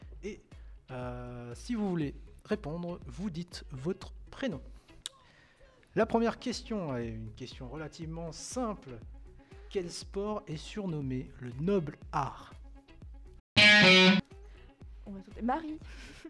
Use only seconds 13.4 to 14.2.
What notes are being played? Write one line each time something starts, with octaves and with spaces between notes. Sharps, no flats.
G#3
F#3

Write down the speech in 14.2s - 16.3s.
On va tout- Marie